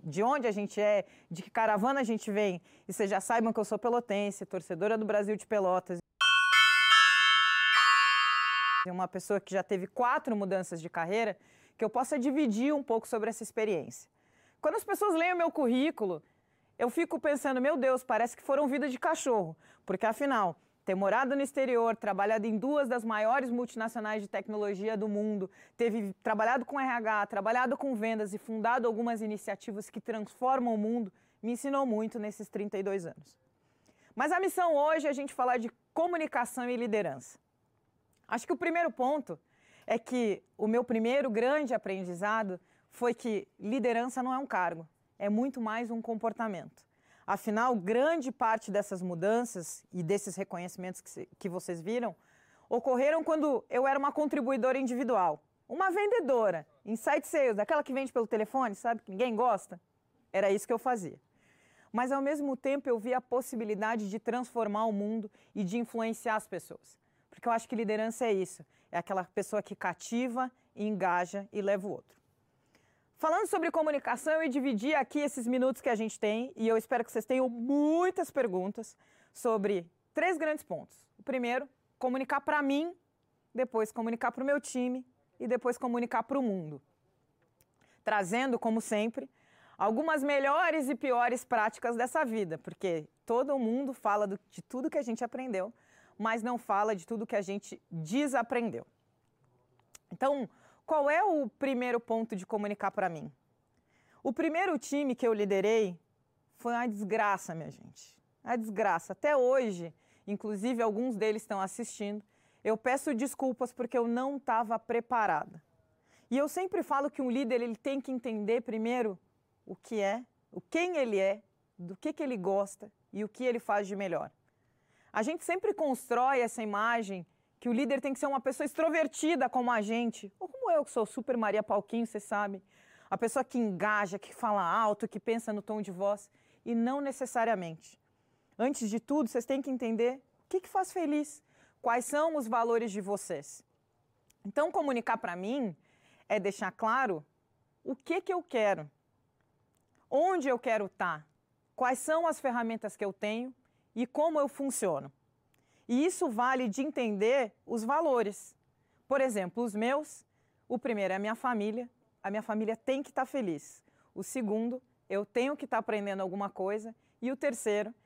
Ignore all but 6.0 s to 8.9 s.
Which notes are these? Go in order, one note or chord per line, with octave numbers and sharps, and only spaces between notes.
C#6 F6 F#6 E7 G7
E6 F#6 A6 C7 C#7 G7
E6 F#6 G#6 A6 F7 G7
C#6 D#6 B6 D7